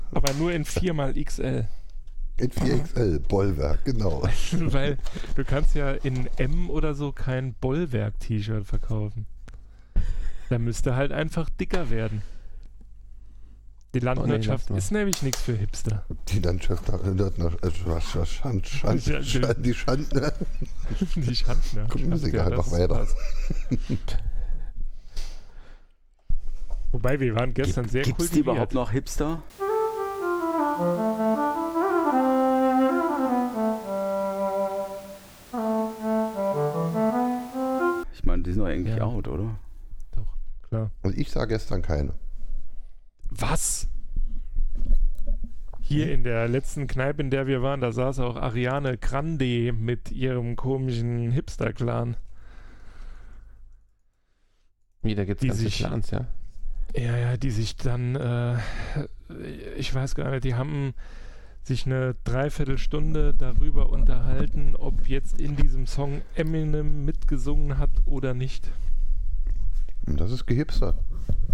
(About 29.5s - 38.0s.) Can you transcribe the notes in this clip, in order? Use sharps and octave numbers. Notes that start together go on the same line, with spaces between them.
G4
A4
G4
F4
E4
E4
D4
F3
A3
A3
D4
E4
E4
G4
F4
E4
D4
C4
F4
E4
D4
C4
B3
A3
G3
B3
A3
A3
G3
D3
E3
A3
B3
C4
F4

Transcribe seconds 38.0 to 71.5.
Ich meine, die sind doch eigentlich Ja. out, oder? Doch, klar. Und ich sah gestern keine. Was? Hier in der letzten Kneipe, in der wir waren, da saß auch Ariane Grande mit ihrem komischen Hipster-Clan. Wieder gibt's Die ganze sich- Clans, ja. Ja, ja, die sich dann, äh, ich weiß gar nicht, die haben sich eine Dreiviertelstunde darüber unterhalten, ob jetzt in diesem Song Eminem mitgesungen hat oder nicht. Das ist gehipstert.